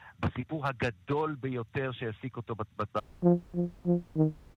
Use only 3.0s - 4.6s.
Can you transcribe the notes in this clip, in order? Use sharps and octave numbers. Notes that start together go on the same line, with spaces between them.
F3
F3
F3
D#3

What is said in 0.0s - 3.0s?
בסיפור הגדול ביותר שהעסיק אותו